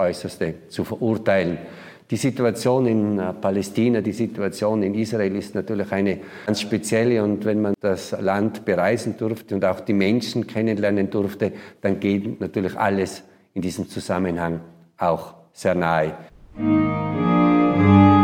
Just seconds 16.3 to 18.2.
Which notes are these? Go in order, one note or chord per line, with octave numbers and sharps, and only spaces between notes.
G#2 D#3 A#3 D#4
F3 A#3 D4 G#4
G2 D3 G3 D4 G#4